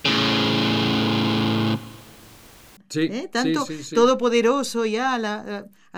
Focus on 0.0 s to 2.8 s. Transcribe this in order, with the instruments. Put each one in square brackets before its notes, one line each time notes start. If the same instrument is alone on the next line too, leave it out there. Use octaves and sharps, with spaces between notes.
[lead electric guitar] A2 C#3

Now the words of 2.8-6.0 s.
Sí. ¿Eh? Tanto sí, sí, todopoderoso, ya, la,